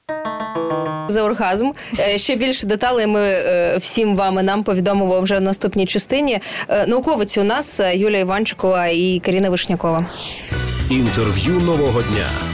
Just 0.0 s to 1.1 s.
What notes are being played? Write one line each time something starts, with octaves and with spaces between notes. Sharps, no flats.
D#4
A3
A3
E3
D#3
D#3